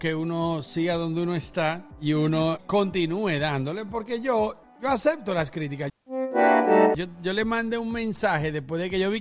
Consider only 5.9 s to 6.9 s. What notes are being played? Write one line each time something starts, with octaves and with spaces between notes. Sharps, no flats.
C4
A#3 D4 E4 F#4 G4 B4
G3 A3 D#4 F#4 G4 A4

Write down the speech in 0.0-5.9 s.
que uno siga donde uno está y uno continúe dándole, porque yo, yo acepto las críticas.